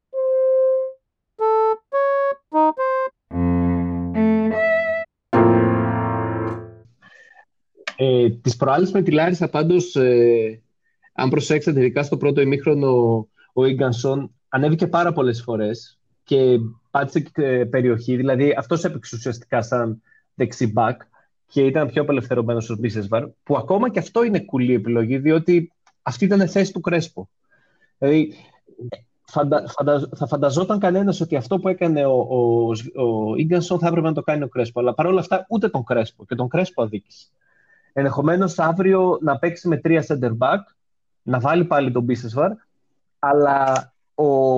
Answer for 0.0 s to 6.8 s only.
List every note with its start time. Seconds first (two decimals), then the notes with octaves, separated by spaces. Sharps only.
0.14 C5
1.40 A4
1.93 C#5
2.54 D#4
2.78 C5
3.32 F2
4.15 A3
4.54 E5
5.33 F2 A2 A#3 C4 F4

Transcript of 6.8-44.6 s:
Ε, τις προάλλες με τη Λάρισα πάντως, ε, αν προσέξετε, ειδικά στο πρώτο ημίχρονο, ο Ίγκανσον ανέβηκε πάρα πολλές φορές και πάτησε και περιοχή. Δηλαδή, αυτός έπαιξε ουσιαστικά σαν δεξί μπακ και ήταν πιο απελευθερωμένος ο Μπίσεσβαρ, που ακόμα και αυτό είναι κουλή επιλογή, διότι αυτή ήταν η θέση του Κρέσπο. Δηλαδή, φαντα, φαντα, θα φανταζόταν κανένας ότι αυτό που έκανε ο, ο, ο Ίγκανσον θα έπρεπε να το κάνει ο Κρέσπο. Αλλά παρόλα αυτά, ούτε τον Κρέσπο και τον Κρέσπο αδίκησε. Ενδεχομένως αύριο να παίξει με τρία center back, να βάλει πάλι τον Μπίσεσβαρ, αλλά ο,